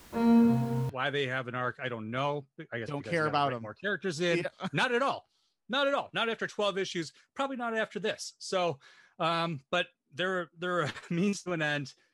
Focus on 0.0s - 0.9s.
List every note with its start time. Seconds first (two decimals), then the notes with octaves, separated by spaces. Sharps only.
0.13 A#3
0.47 C3